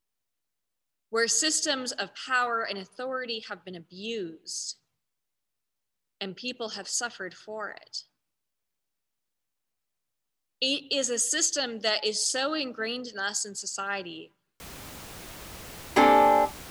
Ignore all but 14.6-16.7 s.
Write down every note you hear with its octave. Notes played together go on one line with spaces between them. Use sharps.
A#3 C4 D4 G4 A4 G#5